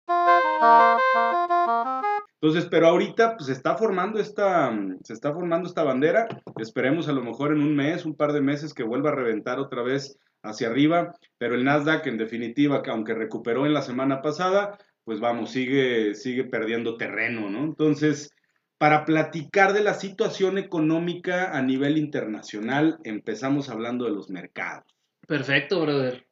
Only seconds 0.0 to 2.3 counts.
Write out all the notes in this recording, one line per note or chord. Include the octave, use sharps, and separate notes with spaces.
F4
C5
D#4
A#3
C5
C5
A#3
F4
F4
A#3
C4
G#4